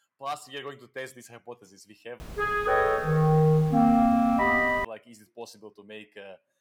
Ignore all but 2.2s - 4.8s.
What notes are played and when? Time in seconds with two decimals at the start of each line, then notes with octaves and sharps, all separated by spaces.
2.38 G#4
2.67 G#4 A4 B4 C#5 D#5 G5
3.04 D#3
3.71 A#3 C4
4.39 B3 G4 D#5 B5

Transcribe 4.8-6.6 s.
Like, is it possible to make a,